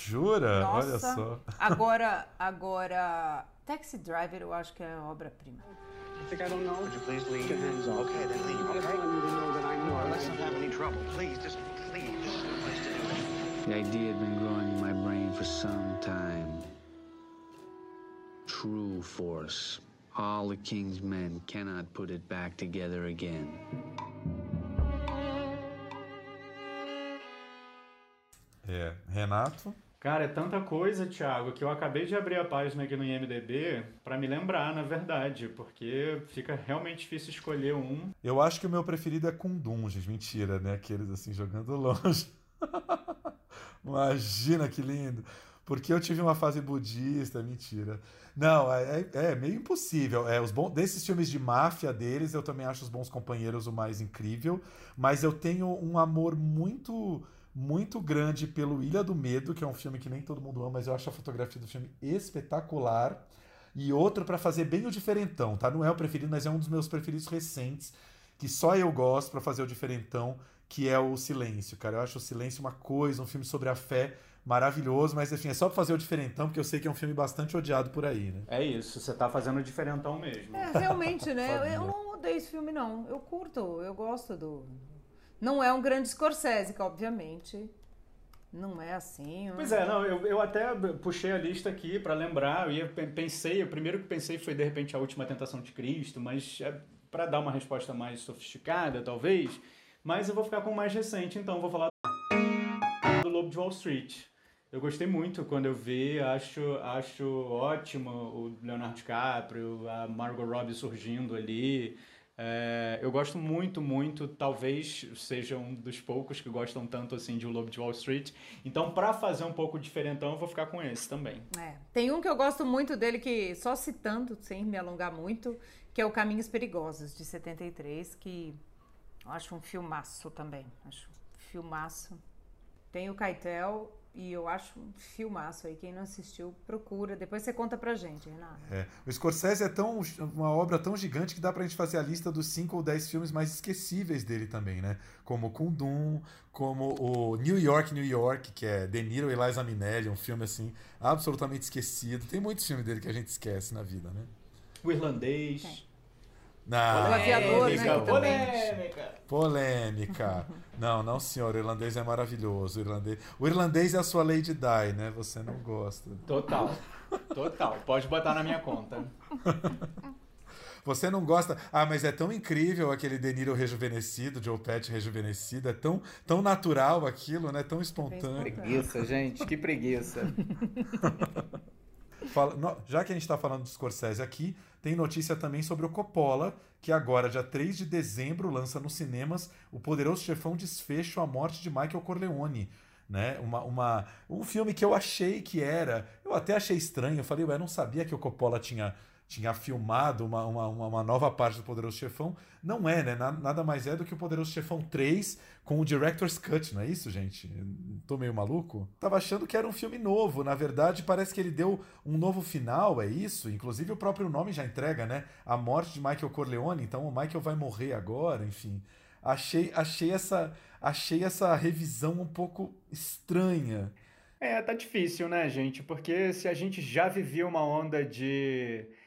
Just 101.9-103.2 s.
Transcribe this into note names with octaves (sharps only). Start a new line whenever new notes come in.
D#6
G#3 A#3 C#7 D#7
G#5
B1 F#2 D3 A#5 C#7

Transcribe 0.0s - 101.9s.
Jura? Nossa, Olha só. Agora, agora, Taxi Driver eu acho que é obra-prima. think I don't know? Would you please leave? Your hands off. Okay, then leave, okay? I just want you to know that I know. let's not have any trouble. Please, just leave. This is the place to do it. The idea had been growing in my brain for some time. True force. All the king's men cannot put it back together again. É, Renato? Cara, é tanta coisa, Thiago, que eu acabei de abrir a página aqui no IMDB para me lembrar, na verdade, porque fica realmente difícil escolher um. Eu acho que o meu preferido é Kundum, gente. Mentira, né? Aqueles assim jogando longe. Imagina que lindo. Porque eu tive uma fase budista, mentira. Não, é, é, é meio impossível. É, os bons, desses filmes de máfia deles, eu também acho os bons companheiros o mais incrível. Mas eu tenho um amor muito muito grande pelo Ilha do Medo, que é um filme que nem todo mundo ama, mas eu acho a fotografia do filme espetacular. E outro para fazer bem o diferentão, tá? Não é o preferido, mas é um dos meus preferidos recentes, que só eu gosto para fazer o diferentão, que é o Silêncio, cara. Eu acho o Silêncio uma coisa, um filme sobre a fé maravilhoso, mas enfim, é só pra fazer o diferentão, porque eu sei que é um filme bastante odiado por aí, né? É isso, você tá fazendo o diferentão mesmo. É, realmente, né? eu não odeio esse filme, não. Eu curto, eu gosto do, não é um grande Scorsese, que obviamente não é assim. Pois é, não, eu, eu até puxei a lista aqui para lembrar, e pensei, o primeiro que pensei foi de repente a última tentação de Cristo, mas é para dar uma resposta mais sofisticada, talvez. Mas eu vou ficar com o mais recente, então vou falar